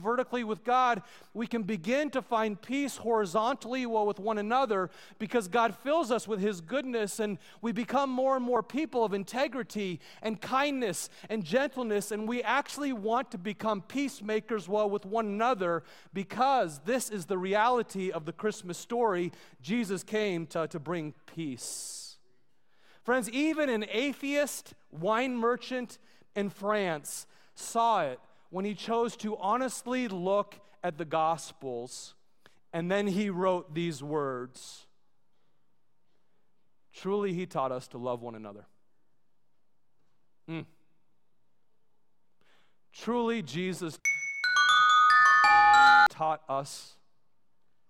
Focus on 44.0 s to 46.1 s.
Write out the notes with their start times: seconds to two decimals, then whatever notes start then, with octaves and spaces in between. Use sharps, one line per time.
44.05 C#7
44.44 F#6
44.56 D6
44.69 D#6
44.89 D#6
45.10 A6
45.26 C#6
45.44 G#5
45.74 F6
45.87 F#6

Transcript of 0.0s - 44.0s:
vertically with God, we can begin to find peace horizontally well with one another because God fills us with His goodness, and we become more and more people of integrity and kindness and gentleness, and we actually want to become peacemakers well with one another because this is the reality of the Christmas story. Jesus came to, to bring peace. Friends, even an atheist wine merchant in France saw it when he chose to honestly look at the Gospels and then he wrote these words Truly, he taught us to love one another. Mm. Truly, Jesus